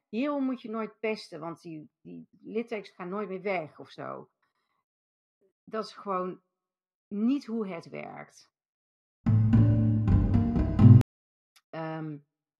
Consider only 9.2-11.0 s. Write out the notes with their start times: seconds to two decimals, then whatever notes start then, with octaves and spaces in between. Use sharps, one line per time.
9.26 A2
9.53 A2 D4
10.07 G1 D2
10.34 A#3
10.56 D#3 E4
10.79 G#2 B2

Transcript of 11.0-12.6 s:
Um,